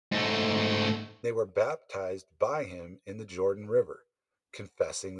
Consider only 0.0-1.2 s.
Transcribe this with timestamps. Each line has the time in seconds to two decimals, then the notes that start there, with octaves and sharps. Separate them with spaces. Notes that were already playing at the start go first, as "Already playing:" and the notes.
0.12 G#2 A3